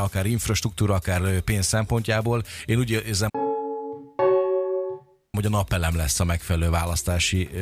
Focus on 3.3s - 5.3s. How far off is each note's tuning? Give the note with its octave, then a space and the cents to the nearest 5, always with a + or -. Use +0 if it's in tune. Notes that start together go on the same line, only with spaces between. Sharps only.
C#4 +0 A4 +20 G#5 +30
F#4 +35 C#5 +0 A5 -25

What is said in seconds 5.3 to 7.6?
hogy a napelem lesz a megfelelő választási